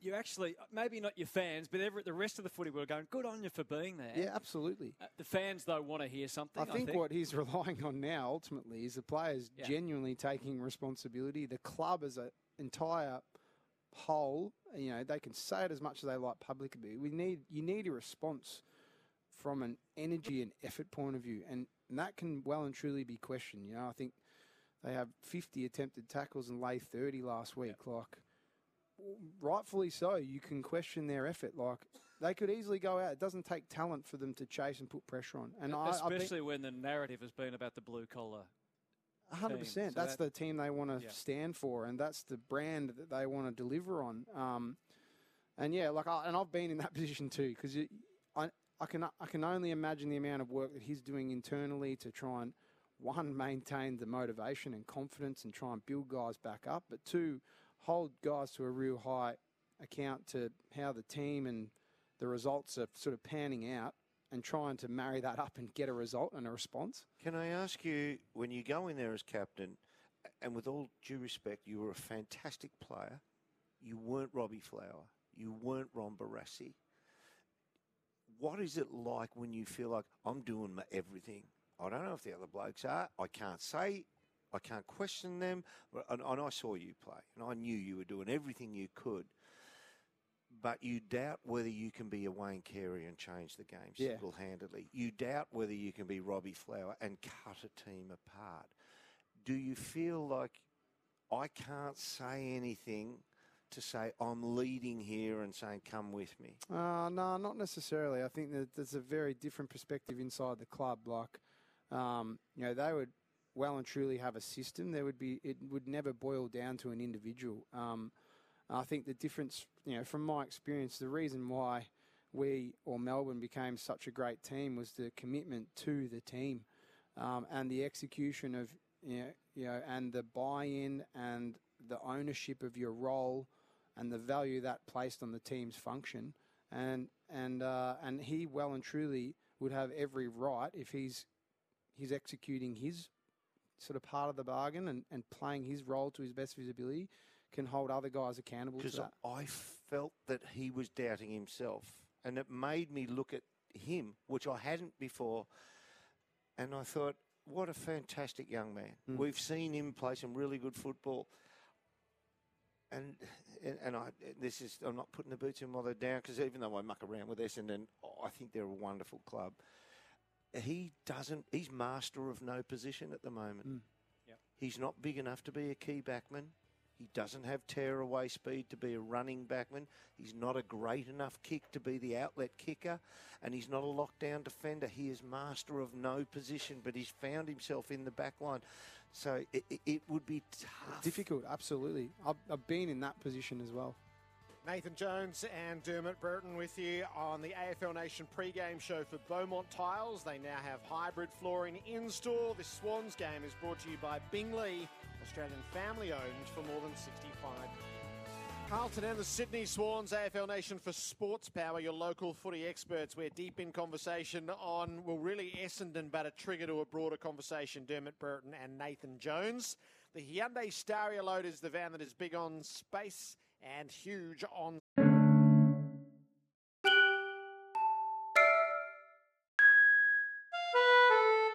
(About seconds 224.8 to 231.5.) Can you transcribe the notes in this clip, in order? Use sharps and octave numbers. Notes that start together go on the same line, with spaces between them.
D3 A3 C#4
G4 G5 F#6 D7 F#7 G7
A5
D5 E5 E6 F6 C7 D7
G#6
F5
B4
A4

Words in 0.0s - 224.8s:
you actually maybe not your fans, but every, the rest of the footy world going, "Good on you for being there." Yeah, absolutely. Uh, the fans though want to hear something. I think, what he's relying on now ultimately is the players Yeah. genuinely taking responsibility. The club as an entire whole, you know, they can say it as much as they like publicly. We need you need a response from an energy and effort point of view, and, and that can well and truly be questioned. You know, I think they have 50 attempted tackles and lay 30 last week. Like, rightfully so, you can question their effort. Like, they could easily go out. It doesn't take talent for them to chase and put pressure on. And I, I especially when the narrative has been about the blue collar. hundred team. percent. So That's that- the team they want to Yeah. stand for, and that's the brand that they want to deliver on. Um, and yeah, like, I, and I've been in that position too because I, I can, I can only imagine the amount of work that he's doing internally to try and one maintain the motivation and confidence and try and build guys back up, but two hold guys to a real high account to how the team and the results are sort of panning out. And trying to marry that up and get a result and a response. Can I ask you, when you go in there as captain, and with all due respect, you were a fantastic player. You weren't Robbie Flower. You weren't Ron Barassi. What is it like when you feel like I'm doing my everything? I don't know if the other blokes are. I can't say. I can't question them. And, and I saw you play, and I knew you were doing everything you could. But you doubt whether you can be a Wayne Carey and change the game Yeah. single handedly. You doubt whether you can be Robbie Flower and cut a team apart. Do you feel like I can't say anything to say, I'm leading here and saying, come with me? Uh, no, not necessarily. I think that there's a very different perspective inside the club. Like, um, you know, they would well and truly have a system. There would be it would never boil down to an individual. Um, I think the difference, you know, from my experience, the reason why we or Melbourne became such a great team was the commitment to the team um, and the execution of you know, you know and the buy-in and the ownership of your role and the value that placed on the team's function and and uh, and he well and truly would have every right if he's he's executing his sort of part of the bargain and, and playing his role to his best visibility can hold other guys accountable Because. I felt that he was doubting himself, and it made me look at him, which I hadn't before, and I thought, what a fantastic young man. Mm. We've seen him play some really good football. And and and I this is I'm not putting the boots in while they're down because even though I muck around with Essendon, I think they're a wonderful club. He doesn't. He's master of no position at the moment. Mm. Yep. He's not big enough to be a key backman. He doesn't have tearaway speed to be a running backman. He's not a great enough kick to be the outlet kicker, and he's not a lockdown defender. He is master of no position, but he's found himself in the back line. So it, it, it would be tough. Difficult, absolutely. I've, I've been in that position as well. Nathan Jones and Dermott Brereton with you on the AFL Nation pre-game show for Beaumont Tiles. They now have hybrid flooring in store. This Swans game is brought to you by Bing Lee, Australian family owned for more than 65. years. Carlton and the Sydney Swans, AFL Nation for Sports Power, your local footy experts. We're deep in conversation on, well, really Essendon, but a trigger to a broader conversation. Dermott Brereton and Nathan Jones. The Hyundai Staria Load is the van that is big on space and huge on